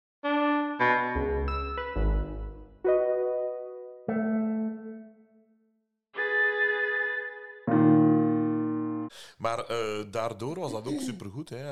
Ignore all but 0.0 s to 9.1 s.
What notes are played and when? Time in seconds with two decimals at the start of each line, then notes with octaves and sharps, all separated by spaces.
0.24 D4
0.80 B2
1.15 C#2
1.48 E6
1.77 B4
1.96 G#1
2.84 F#4 B4 D#5
4.08 A3
6.14 G#4 B4 A6
7.67 A#2 D#3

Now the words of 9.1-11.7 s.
Maar eh, daardoor was dat ook supergoed. Hè?